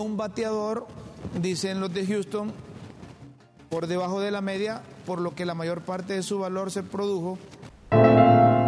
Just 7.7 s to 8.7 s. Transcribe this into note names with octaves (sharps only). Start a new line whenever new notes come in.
A#2 A3 C4 E5
E5
F5